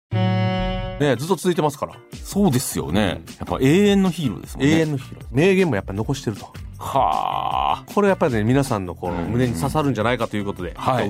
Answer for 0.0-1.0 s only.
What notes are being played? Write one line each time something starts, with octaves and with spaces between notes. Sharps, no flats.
A2 F#3
F1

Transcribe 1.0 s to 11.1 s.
ねずっと続いてますから。そうですよね。うん。やっぱ永遠のヒーローですもんね。永遠のヒーロー。名言もやっぱり残してると。はあ。これやっぱりね皆さんのこのうん胸に刺さるんじゃないかということで、はい。